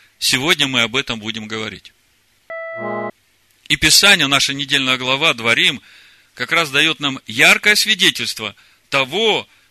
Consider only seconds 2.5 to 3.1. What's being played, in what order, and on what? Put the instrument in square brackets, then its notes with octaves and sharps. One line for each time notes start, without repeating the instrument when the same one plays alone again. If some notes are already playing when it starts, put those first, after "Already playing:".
Already playing: [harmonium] E5
A#2 G#3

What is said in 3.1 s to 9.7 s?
И Писание, наша недельная глава, Дворим, как раз дает нам яркое свидетельство того,